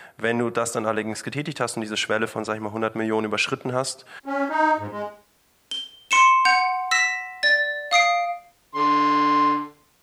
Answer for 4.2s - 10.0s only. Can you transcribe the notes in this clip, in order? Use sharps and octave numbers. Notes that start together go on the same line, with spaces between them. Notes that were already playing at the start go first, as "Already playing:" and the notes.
C#4
D#4
G#2
G#3
G7
C6 C#7 E7
F#5 G6 C#7 F7
E6 A#6 B6 E7
D5 A6
F5 D#6 C7 D7
D3 C6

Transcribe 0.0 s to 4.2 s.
Wenn du das dann allerdings getätigt hast und diese Schwelle von, sag ich mal, 100 Millionen überschritten hast